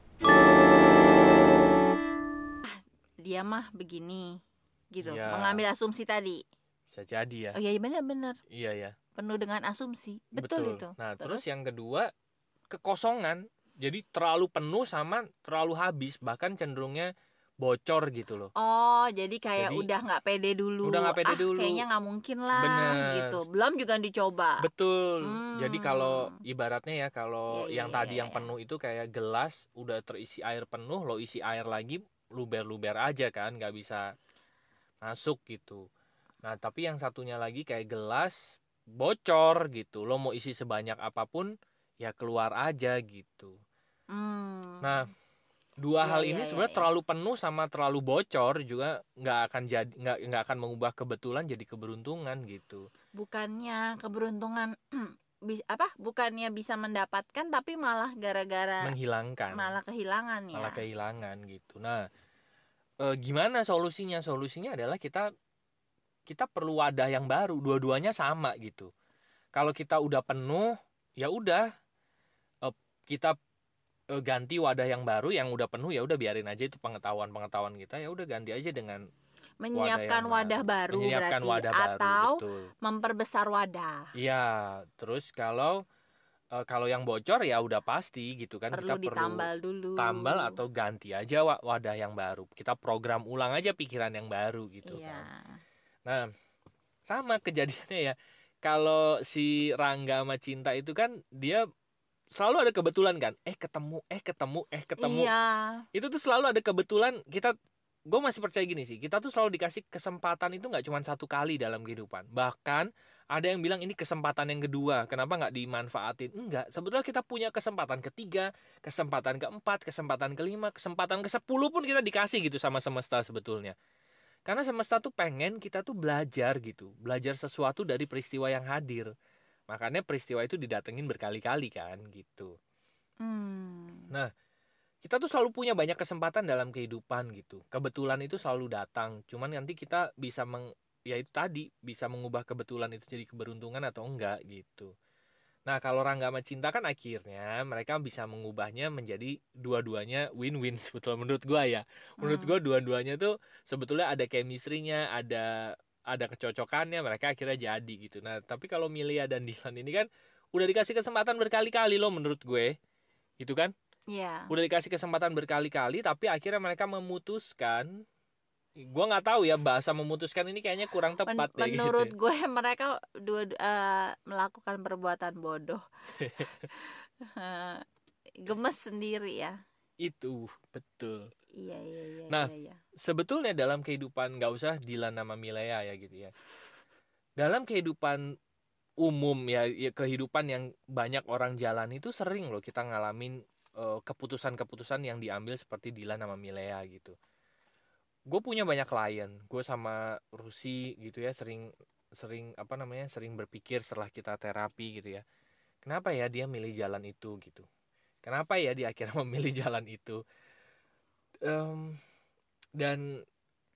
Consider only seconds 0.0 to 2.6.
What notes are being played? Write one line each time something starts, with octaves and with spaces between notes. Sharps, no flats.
D#2 F#3 C#4 D4 E4 A4 D6 A6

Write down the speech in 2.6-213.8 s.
Dia mah begini gitu. Iya. Mengambil asumsi tadi. bisa jadi ya Oh iya benar-benar iya ya penuh dengan asumsi. Betul, itu. nah terus? yang kedua kekosongan jadi terlalu penuh sama terlalu habis bahkan cenderungnya bocor gitu loh Oh, jadi kayak Jadi, udah nggak pede dulu. udah nggak pede ah, dulu. Kayaknya nggak mungkin lah, Bener. gitu. Belum juga dicoba. betul Hmm. jadi kalau ibaratnya ya kalau Iya, yang iya, tadi iya, yang iya. penuh itu kayak gelas udah terisi air penuh lo isi air lagi luber-luber aja kan nggak bisa masuk gitu nah tapi yang satunya lagi kayak gelas bocor gitu lo mau isi sebanyak apa pun ya keluar aja gitu Hmm. Nah, dua Iya, hal iya, ini iya, sebenarnya iya. terlalu penuh sama terlalu bocor juga nggak akan jadi nggak nggak akan mengubah kebetulan jadi keberuntungan gitu. bukannya keberuntungan bis- apa? Bukannya bisa mendapatkan tapi malah gara-gara Menghilangkan, malah kehilangan ya. malah kehilangan gitu. Nah, eh, gimana solusinya? Solusinya adalah kita kita perlu wadah yang baru. Dua-duanya sama gitu. Kalau kita udah penuh, ya udah eh, kita ganti wadah yang baru yang udah penuh ya udah biarin aja itu pengetahuan pengetahuan kita ya udah ganti aja dengan Menyiapkan yang wadah baru, Menyiapkan berarti wadah baru, atau betul. memperbesar wadah. Iya, terus kalau eh, kalau yang bocor ya udah pasti gitu kan perlu kita ditambal dulu. perlu tambal atau ganti aja wa- wadah yang baru. Kita program ulang aja pikiran yang baru gitu Iya. kan. Nah, sama kejadiannya ya. Kalau si Rangga sama Cinta itu kan dia selalu ada kebetulan kan. Eh ketemu, eh ketemu, eh ketemu. Iya. Itu tuh selalu ada kebetulan. Kita gue masih percaya gini sih. Kita tuh selalu dikasih kesempatan itu nggak cuma satu kali dalam kehidupan. Bahkan ada yang bilang ini kesempatan yang kedua. Kenapa nggak dimanfaatin? Enggak. Sebetulnya kita punya kesempatan ketiga kesempatan keempat kesempatan kelima kesempatan ke sepuluh pun kita dikasih gitu sama semesta sebetulnya. Karena semesta tuh pengen kita tuh belajar gitu. Belajar sesuatu dari peristiwa yang hadir makanya peristiwa itu didatengin berkali-kali kan gitu Hmm. kita tuh selalu punya banyak kesempatan dalam kehidupan gitu. Kebetulan itu selalu datang. Cuman nanti kita bisa meng ya itu tadi bisa mengubah kebetulan itu jadi keberuntungan atau enggak gitu. Nah, kalau Rangga sama Cinta kan akhirnya mereka bisa mengubahnya menjadi dua-duanya win-win sebetulnya menurut gua ya. Menurut Hmm. gua dua-duanya tuh sebetulnya ada chemistry-nya, ada ada kecocokannya, mereka akhirnya jadi gitu. Nah, tapi kalau Milia dan Dylan ini kan udah dikasih kesempatan berkali-kali loh menurut gue. Gitu kan? Iya. udah dikasih kesempatan berkali-kali tapi akhirnya mereka memutuskan gua nggak tahu ya bahasa memutuskan ini kayaknya kurang Men- tepat ya menurut gitu. gue mereka dua eh, melakukan perbuatan bodoh. Gemes sendiri ya. Itu betul Iya iya iya. Nah, iya, iya. sebetulnya dalam kehidupan nggak usah Dilan nama Milea ya gitu ya dalam kehidupan umum ya, ya kehidupan yang banyak orang jalan itu sering loh kita ngalamin eh, keputusan-keputusan yang diambil seperti Dilan sama Milea gitu gue punya banyak klien gue sama Rusi gitu ya sering sering apa namanya sering berpikir setelah kita terapi gitu ya kenapa ya dia milih jalan itu gitu kenapa ya dia akhirnya memilih jalan itu Em, dan